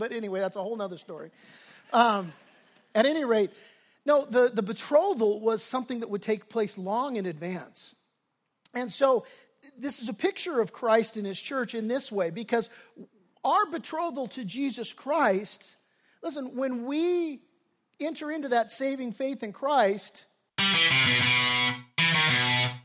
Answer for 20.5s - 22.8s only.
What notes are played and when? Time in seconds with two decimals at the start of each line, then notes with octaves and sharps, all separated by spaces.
20.59 G3
20.75 E3
20.91 C3
21.07 B2
21.22 B2
21.99 E3
22.15 D#3
22.30 B2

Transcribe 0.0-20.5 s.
But anyway, that's a whole other story. Um, at any rate, no, the, the betrothal was something that would take place long in advance. And so this is a picture of Christ and his church in this way because our betrothal to Jesus Christ, listen, when we enter into that saving faith in Christ,